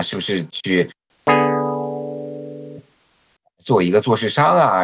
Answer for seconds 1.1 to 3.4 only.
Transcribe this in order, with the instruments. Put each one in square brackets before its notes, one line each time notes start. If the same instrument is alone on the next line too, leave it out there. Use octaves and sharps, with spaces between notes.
[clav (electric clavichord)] D3 B3 G#4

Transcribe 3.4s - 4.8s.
做一个做市商啊？